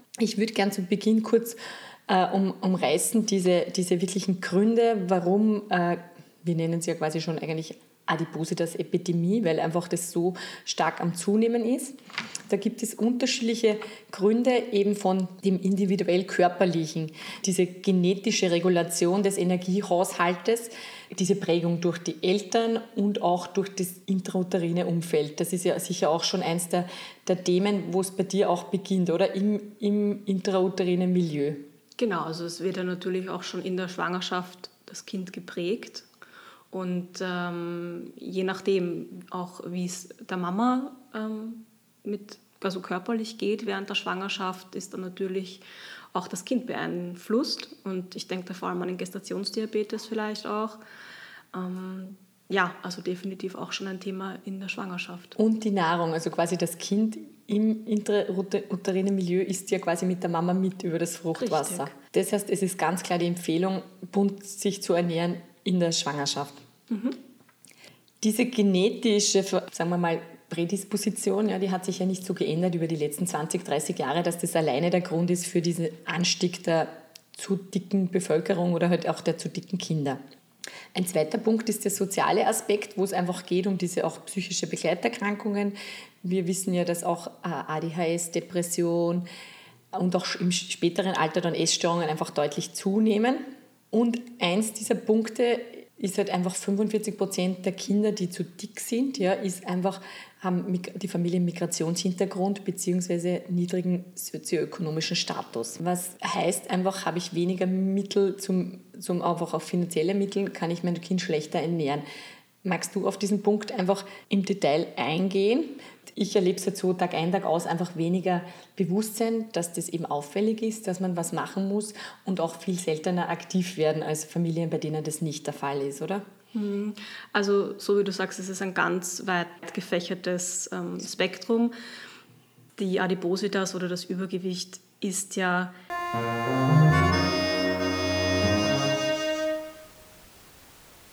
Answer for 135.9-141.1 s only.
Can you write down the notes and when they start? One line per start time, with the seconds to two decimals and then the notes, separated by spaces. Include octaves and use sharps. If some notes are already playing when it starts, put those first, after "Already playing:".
Already playing: F4
136.14 A#2
136.46 C3
136.68 D#3
136.90 F2 F#4
137.01 F4
137.12 F#2 D#4
137.77 D#4
138.42 G#2
138.63 C#3